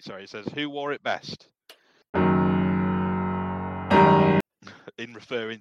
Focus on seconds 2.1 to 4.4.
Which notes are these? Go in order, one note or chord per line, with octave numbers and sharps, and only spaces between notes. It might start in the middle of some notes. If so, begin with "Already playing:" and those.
F#1 F#2 D#3 F#3
G#1 F#2 D#3 G3 A#5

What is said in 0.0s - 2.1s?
Sorry, it says who wore it best